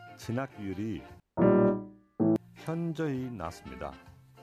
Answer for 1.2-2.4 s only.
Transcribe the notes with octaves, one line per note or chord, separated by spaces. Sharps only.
B1 A#2 G3
A2 E3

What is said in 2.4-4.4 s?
현저히 낮습니다.